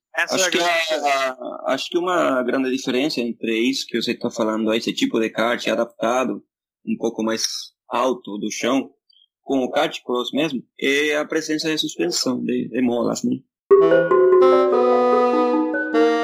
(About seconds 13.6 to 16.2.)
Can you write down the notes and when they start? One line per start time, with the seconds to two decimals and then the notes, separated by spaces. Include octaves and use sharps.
13.71 G4
13.80 E3
13.91 C5
14.11 F#4
14.32 F#4
14.42 C4
14.52 D5
14.72 B3 A4
14.92 F5
15.12 A4
15.33 D#4
15.53 D#4
15.74 C#5
15.94 A#3 D#4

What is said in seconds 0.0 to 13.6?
Essa acho, é que, é, acho que uma grande diferença entre isso que você está falando, esse tipo de kart adaptado, um pouco mais alto do chão, com o kart cross mesmo, é a presença de suspensão, de, de molas, né?